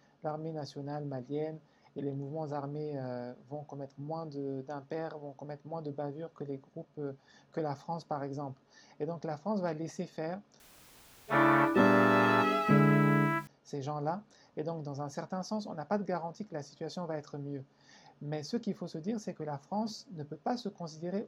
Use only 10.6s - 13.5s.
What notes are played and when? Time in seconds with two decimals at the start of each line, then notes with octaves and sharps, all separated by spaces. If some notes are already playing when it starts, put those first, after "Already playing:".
11.30 C#3 A3 D4 E4
11.76 A#2 G3 B3 D4 G#4 E5 A5
12.68 D3 G#3 E4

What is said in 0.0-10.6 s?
l'armée nationale malienne et les mouvements armés vont commettre moins d'impairs, vont commettre moins de bavures que les groupes, que la France par exemple. Et donc la France va laisser faire